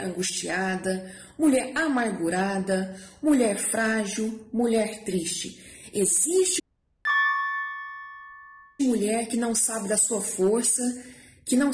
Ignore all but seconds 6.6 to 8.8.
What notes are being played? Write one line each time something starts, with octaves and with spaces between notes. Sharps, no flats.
C#6 D6 A6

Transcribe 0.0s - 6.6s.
angustiada, mulher amargurada, mulher frágil, mulher triste. Existe